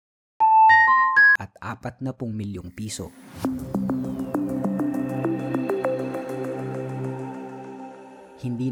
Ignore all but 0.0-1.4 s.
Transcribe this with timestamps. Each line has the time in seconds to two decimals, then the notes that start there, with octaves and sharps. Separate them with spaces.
0.40 A5
0.69 A#6
0.87 C6
1.17 G#6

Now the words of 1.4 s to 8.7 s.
at 40 milyong piso. Hindi